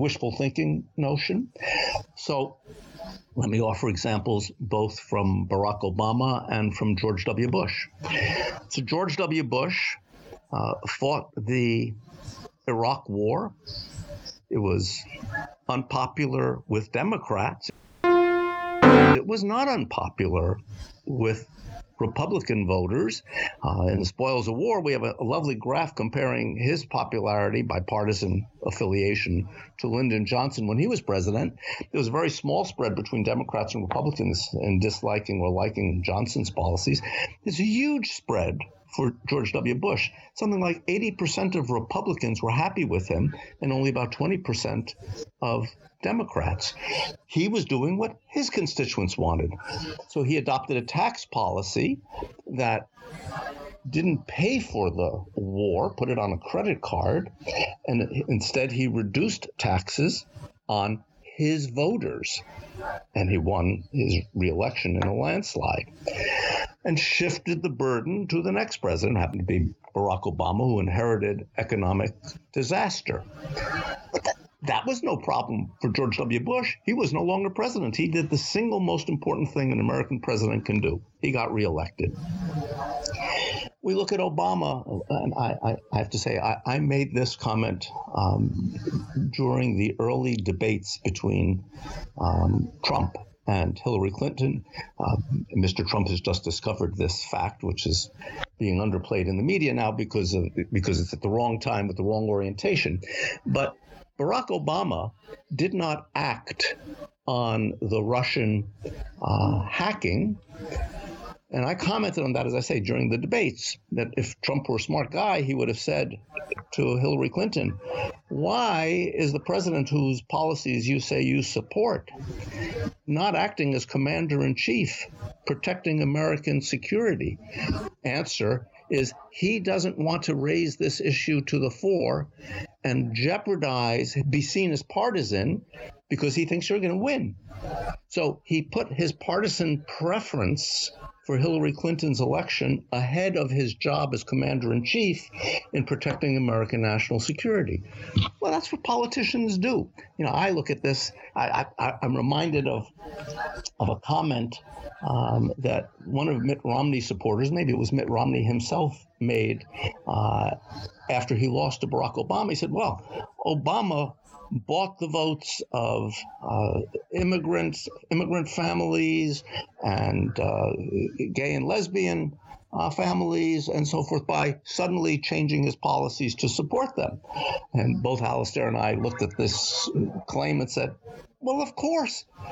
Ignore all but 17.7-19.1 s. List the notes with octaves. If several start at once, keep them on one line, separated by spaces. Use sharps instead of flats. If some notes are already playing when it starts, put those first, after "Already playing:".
F4
F#2 D3 B3 C4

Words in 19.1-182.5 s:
It was not unpopular with Republican voters. Uh, in the spoils of war, we have a, a, lovely graph comparing his popularity by partisan affiliation to Lyndon Johnson when he was president. There was a very small spread between Democrats and Republicans in disliking or liking Johnson's policies. There's a huge spread for George W. Bush. Something like 80% of Republicans were happy with him, and only about 20% of Democrats. He was doing what his constituents wanted. So he adopted a tax policy that didn't pay for the war, put it on a credit card, and instead he reduced taxes on his voters. And he won his reelection in a landslide and shifted the burden to the next president, happened to be Barack Obama, who inherited economic disaster. But that, that was no problem for George W. Bush. He was no longer president. He did the single most important thing an American president can do. He got reelected. We look at Obama, and I, I have to say, I, I made this comment um, during the early debates between um, Trump and Hillary Clinton. Uh, Mr. Trump has just discovered this fact, which is being underplayed in the media now because of because it's at the wrong time with the wrong orientation. But Barack Obama did not act on the Russian uh, hacking and I commented on that, as I say, during the debates, that if Trump were a smart guy, he would have said to Hillary Clinton, Why is the president whose policies you say you support not acting as commander in chief, protecting American security? Answer is he doesn't want to raise this issue to the fore and jeopardize, be seen as partisan because he thinks you're going to win. So he put his partisan preference for Hillary Clinton's election ahead of his job as commander in chief in protecting American national security. Well, that's what politicians do. You know, I look at this, I, am reminded of, of a comment um, that one of Mitt Romney's supporters, maybe it was Mitt Romney himself, made uh, after he lost to Barack Obama. He said, well, Obama bought the votes of uh, immigrants, immigrant families, and uh, gay and lesbian uh, families and so forth by suddenly changing his policies to support them. And both Alastair and I looked at this claim and said, well, of course.